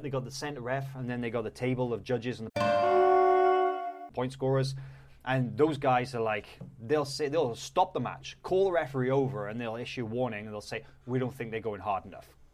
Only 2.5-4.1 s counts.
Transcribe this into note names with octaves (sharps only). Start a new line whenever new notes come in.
D4 C5 F5
F#4